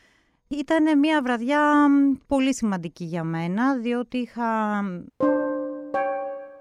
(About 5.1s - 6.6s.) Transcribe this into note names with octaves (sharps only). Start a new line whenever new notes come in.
D4 C5
C#5 G5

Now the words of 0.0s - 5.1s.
ήταν μια βραδιά πολύ σημαντική για μένα, διότι είχα